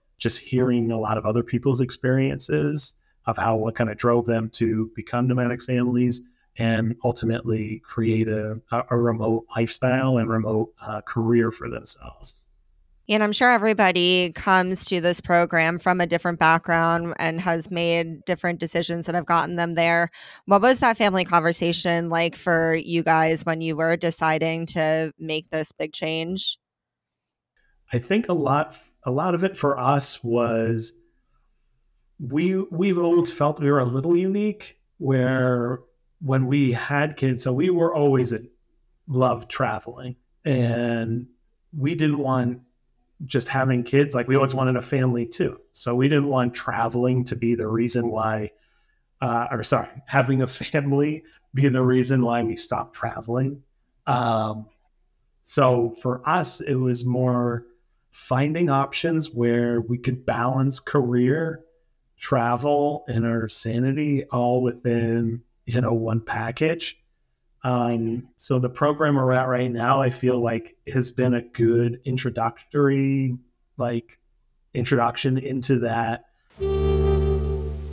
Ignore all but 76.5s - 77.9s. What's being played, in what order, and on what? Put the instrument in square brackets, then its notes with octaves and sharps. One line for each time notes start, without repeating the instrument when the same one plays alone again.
[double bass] D2 [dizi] G4